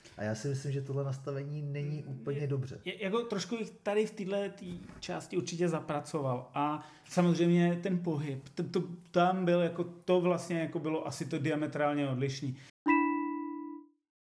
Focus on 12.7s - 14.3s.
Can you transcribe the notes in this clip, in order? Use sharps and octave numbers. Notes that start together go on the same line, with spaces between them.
D4 E4 B5 B6 E7